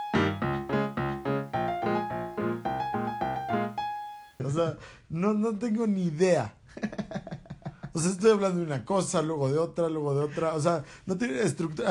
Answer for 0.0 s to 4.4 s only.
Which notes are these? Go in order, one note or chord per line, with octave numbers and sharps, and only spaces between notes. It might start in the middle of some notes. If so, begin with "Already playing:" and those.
Already playing: G#5
G2 D#3 G3
C#2
C#3 G#3
C#2
C#3 G#3
A#1 G5
F5
A#2 F3 G#3 G5
G#5
A#1
A#2 F3 G#3
C2 G5
G#5
A#2 G#3 G5
G#5
C2 G5
G5
A#2 G#3 F5
G#5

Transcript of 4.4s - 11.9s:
O sea, no, no tengo ni idea. O sea, estoy hablando de una cosa, luego de otra, luego de otra. O sea, no tiene estructura.